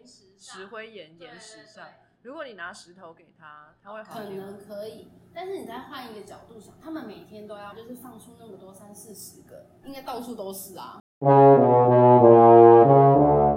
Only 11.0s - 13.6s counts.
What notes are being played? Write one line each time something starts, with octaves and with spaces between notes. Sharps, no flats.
C#3
B2
B2
A#2
C#3
D2 D3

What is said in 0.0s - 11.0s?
岩石石灰岩、岩石上。如果你拿石头给它，它会好可能可以，但是你再换一个角度想，他们每天都要就是放出那么多三四十个，应该到处都是啊。